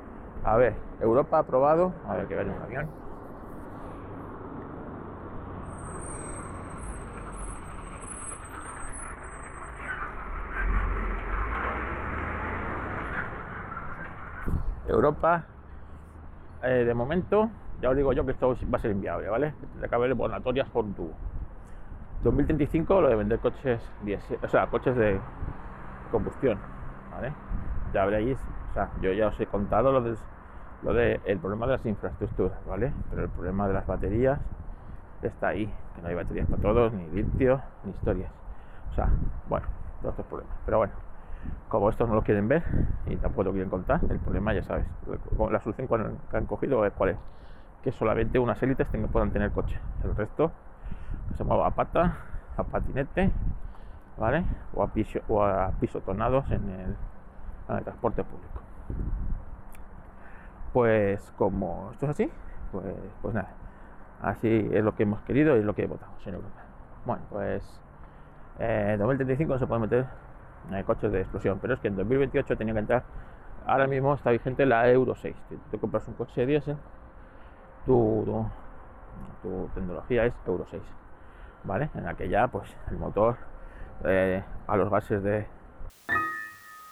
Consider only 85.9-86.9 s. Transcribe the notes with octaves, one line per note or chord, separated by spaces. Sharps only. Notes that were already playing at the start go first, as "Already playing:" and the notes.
D#6 A6 A#6